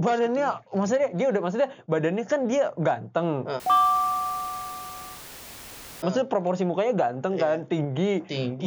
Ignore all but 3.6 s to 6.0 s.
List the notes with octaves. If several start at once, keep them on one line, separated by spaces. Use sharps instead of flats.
F#5 D6